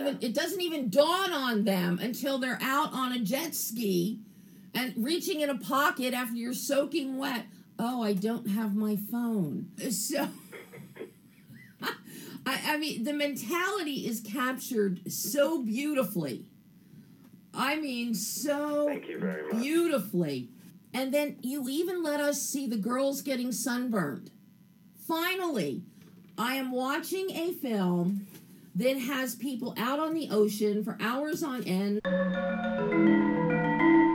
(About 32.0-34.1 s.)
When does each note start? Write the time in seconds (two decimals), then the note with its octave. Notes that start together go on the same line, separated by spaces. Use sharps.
32.05 F#3 C#5
32.20 F#3
32.34 A3 C#5
32.49 A3
32.63 A3 C#5
32.78 E3 G#4
32.92 G#3 E4
33.07 D4
33.21 E3 D4
33.37 E3
33.50 A3 D4
33.64 D4
33.79 D4 E4
33.94 D4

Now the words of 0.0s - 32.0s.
even it doesn't even dawn on them until they're out on a jet ski and reaching in a pocket after you're soaking wet. Oh, I don't have my phone. So I, I mean the mentality is captured so beautifully. I mean so Thank you very much. beautifully. And then you even let us see the girls getting sunburned. Finally, I am watching a film that has people out on the ocean for hours on end.